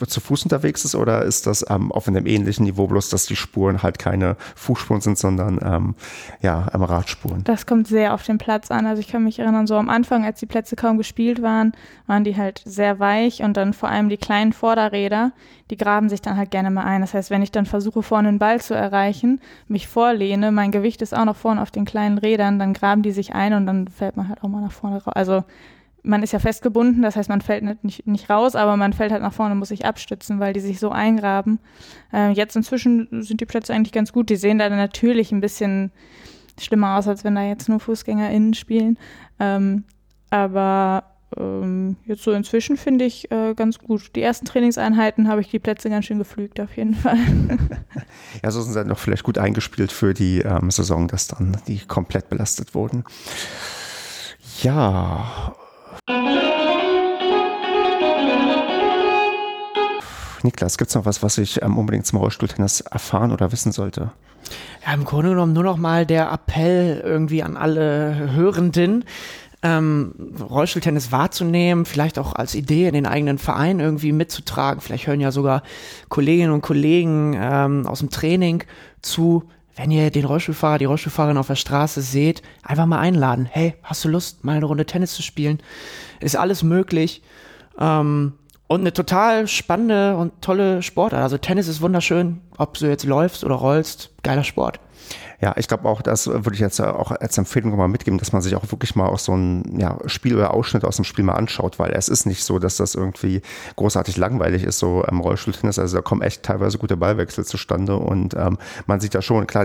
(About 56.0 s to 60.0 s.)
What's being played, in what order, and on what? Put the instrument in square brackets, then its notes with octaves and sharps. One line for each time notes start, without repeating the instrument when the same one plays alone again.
[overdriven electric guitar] B3
C#4
F4
D#4
D#4
F4
F#4
F#4
G#4
F#4
G#4
F#4
D#4
C#4
B3
C#4
D#4
F#4
G#4
F#4
G#4
G#4